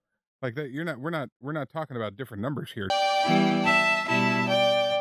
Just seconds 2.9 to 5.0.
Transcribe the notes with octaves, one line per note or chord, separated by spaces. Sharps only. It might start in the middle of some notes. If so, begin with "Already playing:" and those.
Already playing: D5 G5
E3 G3 B3 E4
E5 A5
B2 G3 E4 E5 A5
D5 G5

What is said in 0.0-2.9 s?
like that. You're not. We're not. We're not talking about different numbers here.